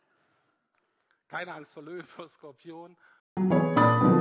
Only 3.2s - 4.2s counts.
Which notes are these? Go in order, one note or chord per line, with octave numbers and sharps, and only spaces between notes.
F#3
E3 B3 G#4 C#5
A#2 D4 B5 D#6 A6
B2 D3 D#3 F3 C4